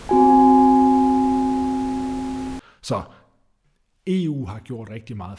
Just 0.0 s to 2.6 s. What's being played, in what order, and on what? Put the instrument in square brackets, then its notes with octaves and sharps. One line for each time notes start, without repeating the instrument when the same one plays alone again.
[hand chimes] C4 F#4 G#5